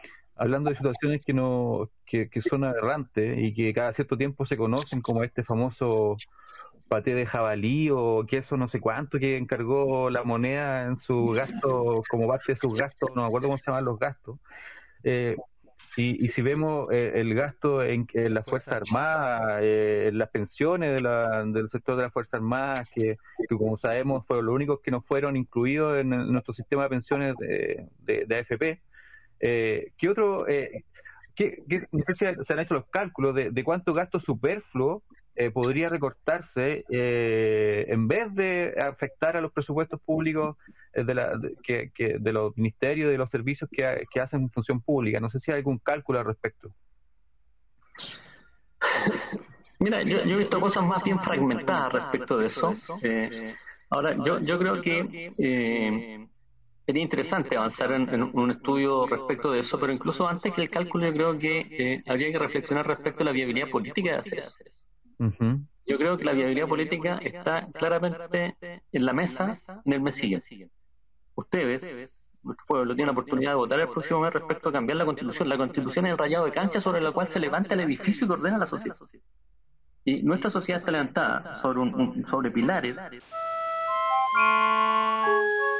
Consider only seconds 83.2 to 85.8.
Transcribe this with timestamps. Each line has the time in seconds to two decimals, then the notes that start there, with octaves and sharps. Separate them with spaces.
83.33 E5
83.88 C6
84.10 G5
84.35 A3 C#6 F6 D7 D#7
85.23 G#4 G#5 G#6
85.60 C#5